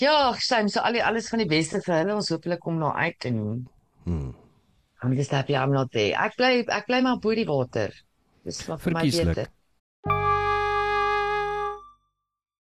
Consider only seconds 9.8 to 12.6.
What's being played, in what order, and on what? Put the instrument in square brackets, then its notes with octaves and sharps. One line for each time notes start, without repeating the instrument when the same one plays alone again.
[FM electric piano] G1 D6 [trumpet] G#4